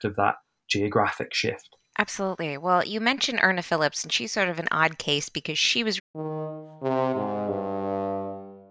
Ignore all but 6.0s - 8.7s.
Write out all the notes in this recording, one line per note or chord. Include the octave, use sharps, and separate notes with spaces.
D#3
C3
G#2
G2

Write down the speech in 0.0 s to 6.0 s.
of that geographic shift Absolutely. Well, you mentioned Irna Phillips, and she's sort of an odd case because she was